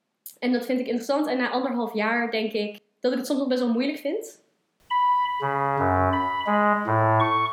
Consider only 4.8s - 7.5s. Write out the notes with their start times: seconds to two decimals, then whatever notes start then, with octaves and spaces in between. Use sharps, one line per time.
4.90 B5
5.41 C#3
5.79 F#2
6.13 B5
6.47 G#3
6.87 A2
7.20 C#6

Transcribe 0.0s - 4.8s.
En dat vind ik interessant. En na anderhalf jaar denk ik dat ik het soms nog best wel moeilijk vind